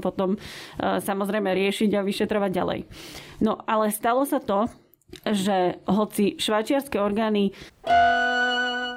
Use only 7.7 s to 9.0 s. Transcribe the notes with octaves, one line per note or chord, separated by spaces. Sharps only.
B3 E5 F5 F#6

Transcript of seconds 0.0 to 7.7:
potom samozrejme riešiť a vyšetrovať ďalej. No ale stalo sa to, že hoci švajčiarske orgány e,